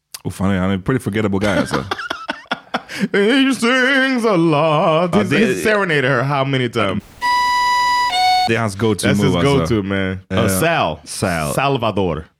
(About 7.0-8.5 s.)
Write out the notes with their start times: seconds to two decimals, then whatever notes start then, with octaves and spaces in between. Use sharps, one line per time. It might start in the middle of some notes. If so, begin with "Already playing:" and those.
7.22 B5
8.11 F#5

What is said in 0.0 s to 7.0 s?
Oh, fan, han är en pretty forgettable guy alltså. He sings a lot. He's, det- he's serenaded her how many times?